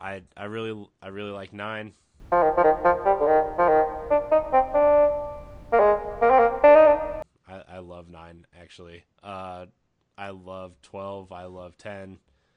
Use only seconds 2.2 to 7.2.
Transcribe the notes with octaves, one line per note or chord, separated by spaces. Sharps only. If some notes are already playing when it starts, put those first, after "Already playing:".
F3
D#3
F3
D#3
F3
G3
D3
D#3
F3
D#3
D4
D#4
C4
D4
A#3
G#3
A#3
C4
A#3
D4
D#4
D4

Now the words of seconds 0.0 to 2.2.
I I really I really like nine.